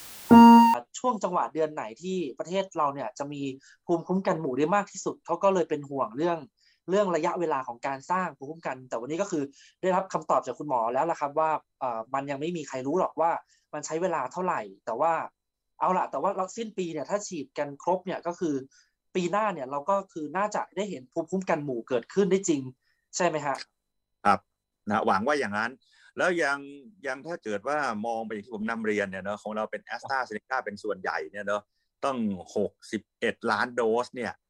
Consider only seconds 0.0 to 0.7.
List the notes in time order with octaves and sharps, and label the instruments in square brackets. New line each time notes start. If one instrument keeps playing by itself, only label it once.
[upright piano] A#3 [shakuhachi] A#5